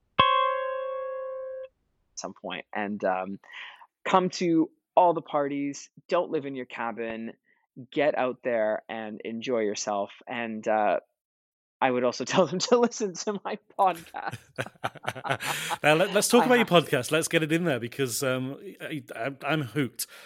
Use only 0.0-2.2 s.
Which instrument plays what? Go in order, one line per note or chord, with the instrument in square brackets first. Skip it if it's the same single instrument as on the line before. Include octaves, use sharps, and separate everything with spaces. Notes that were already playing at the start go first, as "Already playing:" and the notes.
[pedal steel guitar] C5 C#5 C6 C#6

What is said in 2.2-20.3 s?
some point and um, come to all the parties. Don't live in your cabin. Get out there and enjoy yourself. And uh, I would also tell them to listen to my podcast. now let, us talk about your podcast. Let's get it in there because um, I, am hooked.